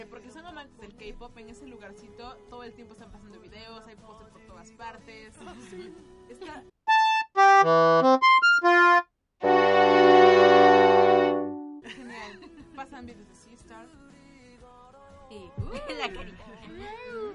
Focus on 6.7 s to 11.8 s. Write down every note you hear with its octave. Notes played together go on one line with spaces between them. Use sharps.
A5
G4
E3
C4
C6
F6
F4
G2 D4 F#4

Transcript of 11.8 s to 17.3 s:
genial. Pasan videos de Sea-Star. Y la carita.